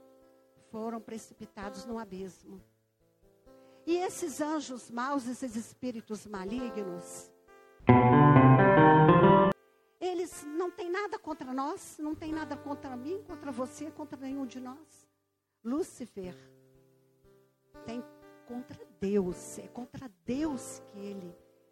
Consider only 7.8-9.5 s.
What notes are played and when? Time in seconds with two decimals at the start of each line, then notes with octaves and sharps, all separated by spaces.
7.89 B2
8.13 D3
8.36 C3
8.59 G3
8.77 D#3
9.09 F3
9.23 G3